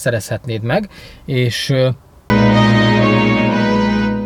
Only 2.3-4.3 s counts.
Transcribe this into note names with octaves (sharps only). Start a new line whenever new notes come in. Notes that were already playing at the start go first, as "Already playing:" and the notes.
Already playing: B1 A#2 G#3 D#4 B4
D#5
C#5
B4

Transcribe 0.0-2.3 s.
szerezhetnéd meg, és